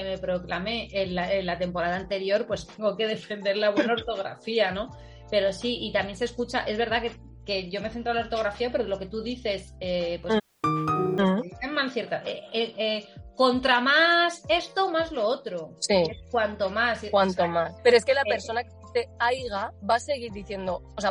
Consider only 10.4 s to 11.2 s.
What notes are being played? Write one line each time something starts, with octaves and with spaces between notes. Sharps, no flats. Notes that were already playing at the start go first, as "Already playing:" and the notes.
D#3 D6
D#6
F#3